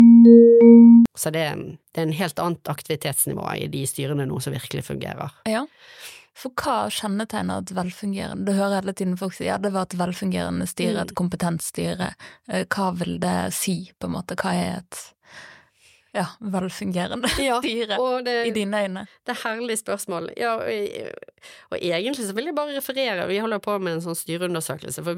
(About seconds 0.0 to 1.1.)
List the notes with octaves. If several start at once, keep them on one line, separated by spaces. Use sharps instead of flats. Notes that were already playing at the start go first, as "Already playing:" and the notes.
Already playing: A#3
A#4
A#3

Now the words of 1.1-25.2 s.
Så det, det er en helt annet aktivitetsnivå i de styrene nå som virkelig fungerer. Ja. For hva kjennetegner et velfungerende Du hører hele tiden folk si ja, det var et velfungerende styre, et kompetent styre. Eh, Hva vil det si, på en måte? Hva er et ja, velfungerende Ja, styre det, i dine øyne? Det er herlig spørsmål. Ja, og, og egentlig så vil jeg bare referere, vi holder på med en sånn styreundersøkelse, for